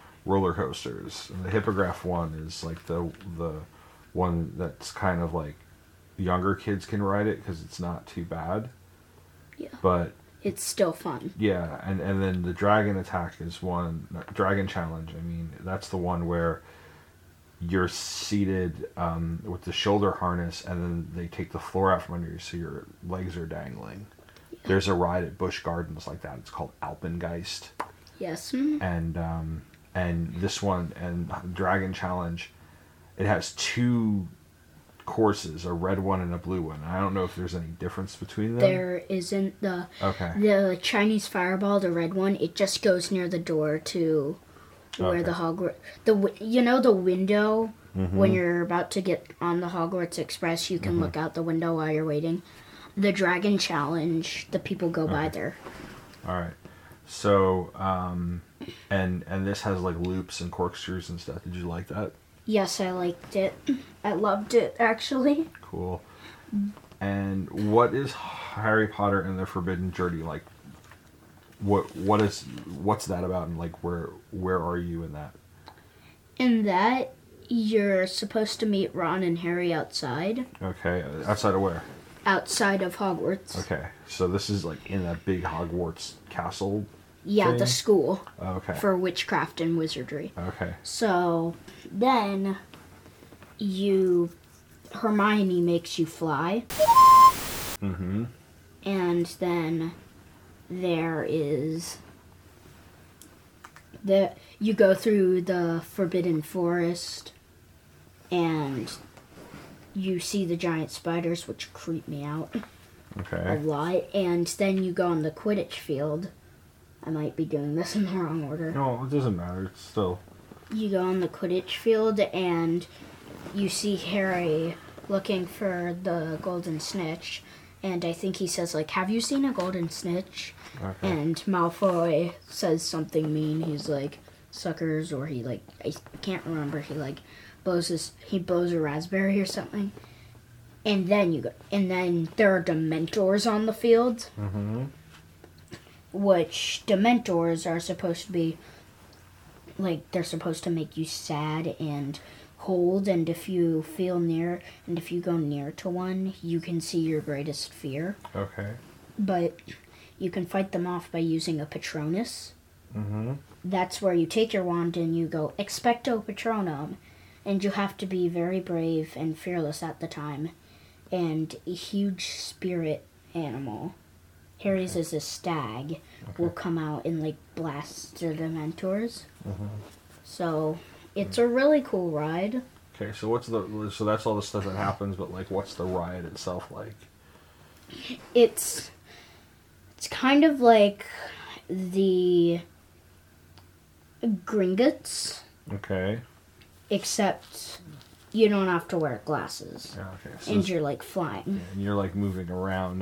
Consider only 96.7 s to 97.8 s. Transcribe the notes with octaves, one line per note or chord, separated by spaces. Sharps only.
D#5
A#5
C6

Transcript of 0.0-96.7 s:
roller coasters. And the Hippogriff one is like the the one that's kind of like younger kids can ride it because it's not too bad. Yeah. But It's still fun. yeah, and and then the Dragon Attack is one Dragon Challenge. I mean, that's the one where you're seated um, with the shoulder harness, and then they take the floor out from under you, so your legs are dangling. There's a ride at Busch Gardens like that. It's called Alpengeist, Yes. mhm. and um, and this one and Dragon Challenge, it has two courses, a red one and a blue one. I don't know if there's any difference between them. There isn't the Okay. the Chinese fireball, the red one. It just goes near the door to where Okay. the Hogwarts. The you know the window Mm-hmm. when you're about to get on the Hogwarts Express, you can look out the window while you're waiting. The Dragon Challenge, the people go by there. All right. So, um, and and this has like loops and corkscrews and stuff. Did you like that? Yes, I liked it. I loved it actually. Cool. And what is Harry Potter and the Forbidden Journey like? What what is what's that about? And like where where are you in that? In that, you're supposed to meet Ron and Harry outside, Okay, outside of where? outside of Hogwarts. Okay, so this is like in that big Hogwarts castle. Yeah, the school Okay. for witchcraft and wizardry. okay. So then you Hermione makes you fly